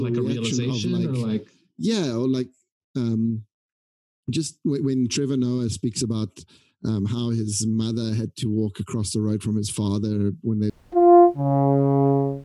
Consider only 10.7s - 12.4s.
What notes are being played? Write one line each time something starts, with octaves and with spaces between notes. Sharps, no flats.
F4
C#3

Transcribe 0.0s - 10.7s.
like a realization like, or like yeah or like um just w- when Trevor Noah speaks about um, how his mother had to walk across the road from his father when they